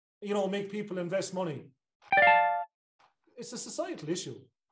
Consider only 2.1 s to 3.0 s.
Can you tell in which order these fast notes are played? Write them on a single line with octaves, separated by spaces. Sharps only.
G5 D5 F5 A5